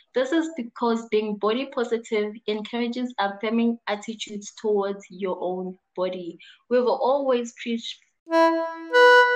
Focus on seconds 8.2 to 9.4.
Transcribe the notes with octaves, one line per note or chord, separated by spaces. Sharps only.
E4
B4